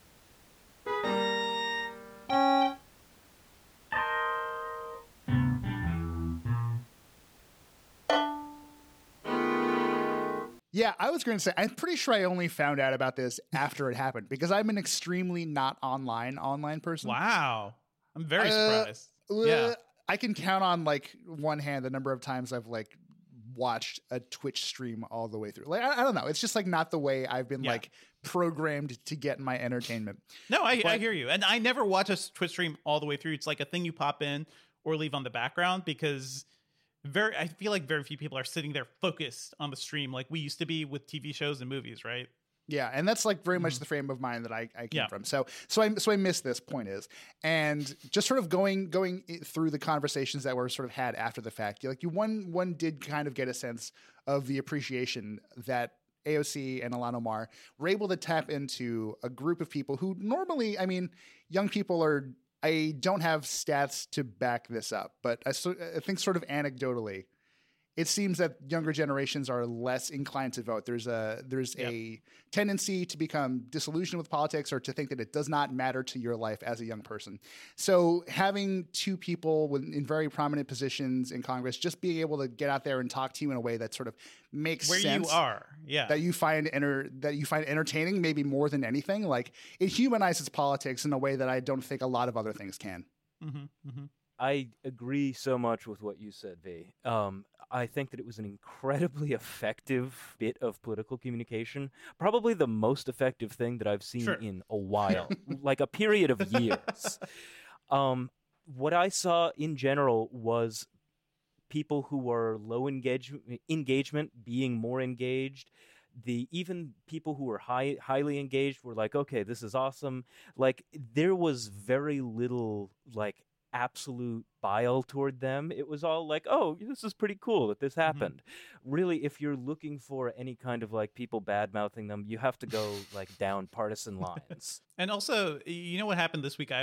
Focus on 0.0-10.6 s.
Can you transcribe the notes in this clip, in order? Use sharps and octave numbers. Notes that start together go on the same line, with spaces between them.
G#4 B4
G3 A#3 A#5
C#4 G5
A#4 C5 D#5 A5
D2 G2 C3 B3
A#1 G3 D4
E2 E3
A#2
D4 E5
D#3 G#3 A3 B3 F4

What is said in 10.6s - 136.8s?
Yeah, I was going to say, I'm pretty sure I only found out about this after it happened because I'm an extremely not online online person. Wow, I'm very Uh, surprised. Yeah, I can count on like one hand the number of times I've like watched a Twitch stream all the way through. Like I, I don't know, it's just like not the way I've been Yeah. like programmed to get my entertainment. no, I, I hear you, and I never watch a Twitch stream all the way through. It's like a thing you pop in or leave on the background because very. I feel like very few people are sitting there focused on the stream like we used to be with TV shows and movies, right? Yeah, and that's like very much the frame of mind that I, I came Mm-hmm. Yeah. from. So so I so I missed this point is, and just sort of going going through the conversations that were sort of had after the fact. Like you one one did kind of get a sense of the appreciation that AOC and Ilhan Omar were able to tap into a group of people who normally, I mean, young people are. I don't have stats to back this up, but I, so, I think sort of anecdotally, it seems that younger generations are less inclined to vote. There's a there's a tendency to become disillusioned with politics or to think that it does not matter to your life as a young person. So having two people with, in very prominent positions in Congress just being able to get out there and talk to you in a way that sort of makes Where sense you are, yeah. that you find enter that you find entertaining maybe more than anything like it humanizes politics in a way that I don't think a lot of other things can. Mm-hmm, mm-hmm. I agree so much with what you said, V. Um, I think that it was an incredibly effective bit of political communication. Probably the most effective thing that I've seen Sure. in a while, like a period of years. um, what I saw in general was people who were low engage- engagement being more engaged the even people who were high highly engaged were like okay this is awesome like there was very little like absolute bile toward them it was all like oh this is pretty cool that this mm-hmm. happened really if you're looking for any kind of like people bad mouthing them you have to go like down partisan lines And also, you know what happened this week? I